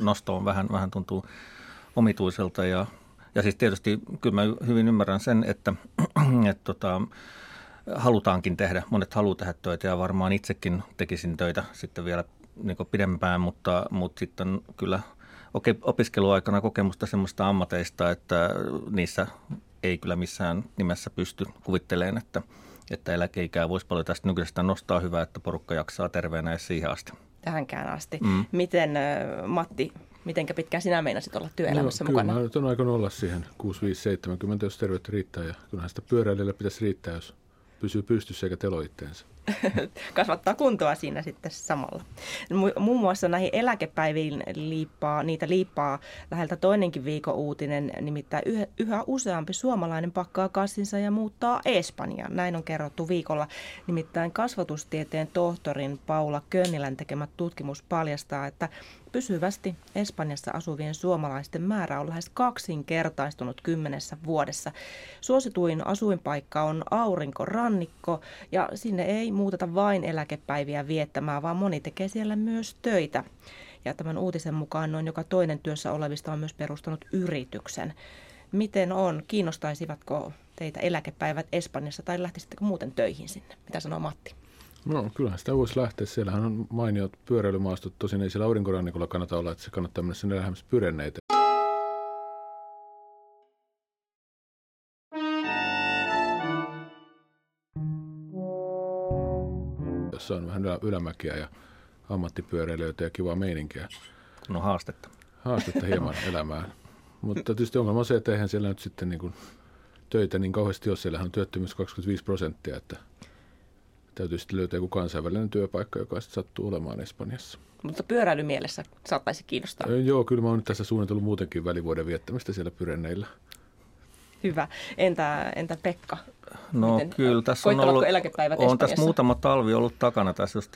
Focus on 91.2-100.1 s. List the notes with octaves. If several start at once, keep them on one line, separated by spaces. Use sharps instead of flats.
G#4 E5
D#4
G1 A3 F#5 A5 A#5
A#1 E5 A5
D#3 E4 D5 F#5
D#3
F#3
D2 A#2 C#3
F2 D3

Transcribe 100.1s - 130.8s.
jossa on vähän ylämäkiä ja ammattipyöräilijöitä ja kivaa meininkiä. No haastetta. Haastetta hieman elämään. Mutta tietysti ongelma on se, että eihän siellä nyt sitten niin kuin töitä niin kauheasti ole. Siellähän on työttömyys 25 prosenttia, että täytyy sitten löytää joku kansainvälinen työpaikka, joka sitten sattuu olemaan Espanjassa. Mutta pyöräilymielessä saattaisi kiinnostaa. Joo, kyllä mä oon nyt tässä suunnitellut muutenkin välivuoden viettämistä siellä Pyrenneillä. Hyvä. Entä, entä Pekka? No Miten, kyllä, tässä on ollut, on tässä muutama talvi ollut takana tässä just